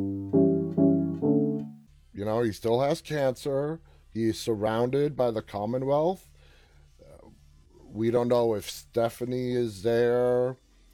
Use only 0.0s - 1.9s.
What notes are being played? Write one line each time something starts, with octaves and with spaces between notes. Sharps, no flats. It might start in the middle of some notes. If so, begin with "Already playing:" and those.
Already playing: G2
F#2 E3 G3 C#4 G4
F#2 E3 G3 C#4 G4
D3 A3 C#4